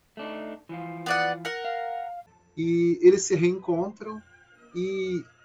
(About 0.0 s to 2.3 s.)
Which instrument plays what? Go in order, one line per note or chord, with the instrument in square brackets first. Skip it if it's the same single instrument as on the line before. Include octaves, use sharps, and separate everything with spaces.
[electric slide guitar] A3 D4 D#4
E3 F3 F4
[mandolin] B3 D5 F#5
A#4 F#5
[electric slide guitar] F5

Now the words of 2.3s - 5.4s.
E eles se reencontram e